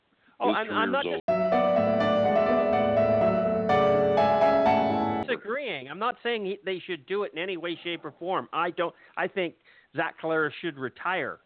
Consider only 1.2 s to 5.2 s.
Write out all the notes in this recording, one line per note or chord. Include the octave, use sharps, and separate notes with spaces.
F#3 E5
B3 D5 F#5
A2 E5
D4 D5
G#3 F#5
E5
B3 D5
E5
A2 D5 F#5
A2 E5
F#3 E5
A3
C#3 D5 F#5
D4
G#3 E5 G#5
C#4 E5 G#5
A2 F#5 A5
E4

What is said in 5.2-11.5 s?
disagreeing. I'm not saying he, they should do it in any way, shape, or form. I don't. I think Zach Collaros should retire.